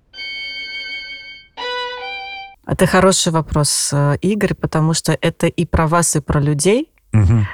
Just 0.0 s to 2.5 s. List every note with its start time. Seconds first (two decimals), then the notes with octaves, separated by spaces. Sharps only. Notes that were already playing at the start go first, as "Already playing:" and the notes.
0.14 G6 C#7
1.57 B4 B5
2.00 G5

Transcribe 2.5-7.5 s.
Это хороший вопрос, э, Игорь, потому что это и про вас, и про людей, Мгм.